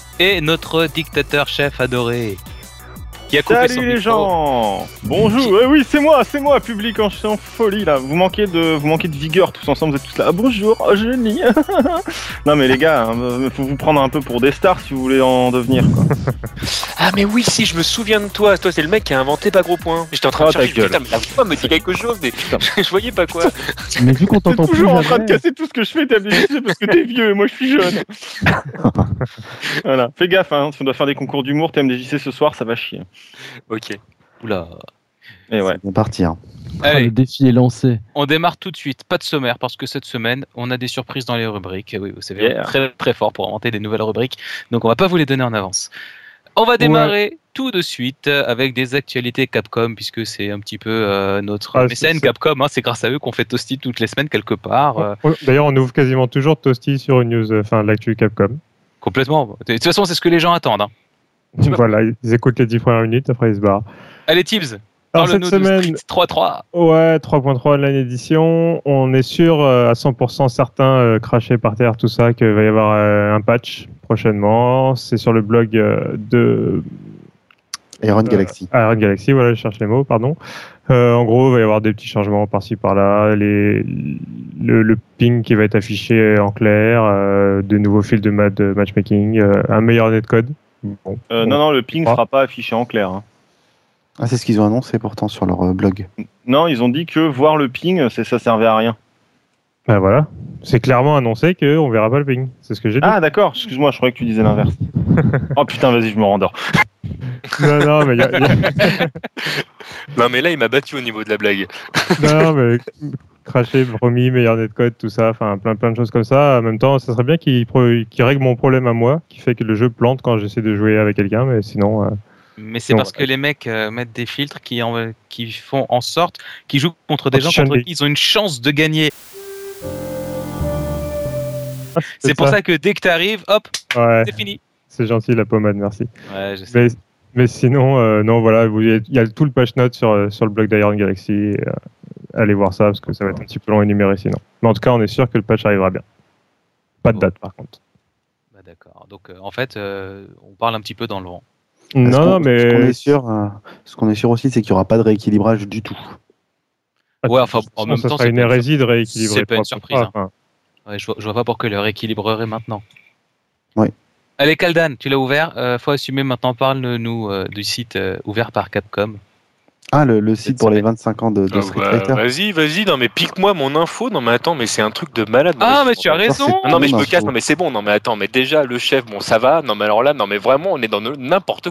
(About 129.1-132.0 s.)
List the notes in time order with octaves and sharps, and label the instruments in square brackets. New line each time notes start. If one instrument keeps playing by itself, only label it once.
[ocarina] G4
[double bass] F1 D4 [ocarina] C5
[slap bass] D2 D#3 F3 [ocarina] D5
[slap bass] C3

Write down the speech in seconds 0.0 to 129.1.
et notre dictateur chef adoré qui a coupé son Salut les micro. gens Bonjour Eh oui, c'est moi, c'est moi, public, en folie là. Vous manquez de, vous manquez de vigueur tous ensemble, vous êtes tous là. Ah, bonjour, oh, génie Non mais les gars, hein, faut vous prendre un peu pour des stars si vous voulez en devenir. Quoi. Ah mais oui, si je me souviens de toi, toi c'est le mec qui a inventé pas gros point. J'étais en train de Oh, chercher, gueule. putain mais la voix me dit quelque chose, mais je voyais pas quoi. Mais vu qu'on t'entend plus toujours en train de casser tout ce que je fais, t'as parce que t'es vieux et moi je suis jeune. voilà, fais gaffe, hein, si on doit faire des concours d'humour, TMDJC ce soir, ça va chier. Ok. Oula. Et ouais. On va partir. ah, Allez, le défi est lancé. on démarre tout de suite. Pas de sommaire parce que cette semaine on a des surprises dans les rubriques. Oui, vous savez, Yeah. très très fort pour inventer des nouvelles rubriques, donc on va pas vous les donner en avance. On va démarrer tout de suite avec des actualités Capcom puisque c'est un petit peu euh, notre Ah, c'est- mécène Capcom. hein, c'est grâce à eux qu'on fait Toasty toutes les semaines quelque part. euh, D'ailleurs, on ouvre quasiment toujours Toasty sur une news, euh, enfin l'actu Capcom. complètement. De toute façon, c'est ce que les gens attendent. hein. Voilà, ils écoutent les 10 premières minutes, après ils se barrent. Allez, Tibbs. Alors cette semaine, Street 3-3. ouais, 3.3 de l'année édition, on est sûr euh, à 100% certain, euh, craché par terre, tout ça, qu'il va y avoir euh, un patch prochainement. C'est sur le blog euh, de Iron Euh, Galaxy. Iron Galaxy, voilà, je cherche les mots, pardon. Euh, en gros, il va y avoir des petits changements par-ci par-là, les, le, le ping qui va être affiché en clair, euh, de nouveaux fils de, ma- de matchmaking, euh, un meilleur netcode. Bon. Euh, non, non, le ping sera pas affiché en clair. hein. Ah, c'est ce qu'ils ont annoncé pourtant sur leur euh, blog. Non, ils ont dit que voir le ping, c'est ça servait à rien. Ben voilà, c'est clairement annoncé qu'on verra pas le ping. C'est ce que j'ai dit. Ah d'accord, excuse-moi, je croyais que tu disais l'inverse. oh putain, vas-y, je me rendors. Non, non, mais, il y a- il y a- Non mais là il m'a battu au niveau de la blague. non, mais craché, promis, meilleur netcode, tout ça, enfin plein, plein de choses comme ça. En même temps, ça serait bien qu'il règle mon problème à moi, qui fait que le jeu plante quand j'essaie de jouer avec quelqu'un, mais sinon. euh, Mais c'est parce que les mecs euh, mettent des filtres qui, en- qui font en sorte qu'ils jouent contre des gens contre qui ils ont une chance de gagner.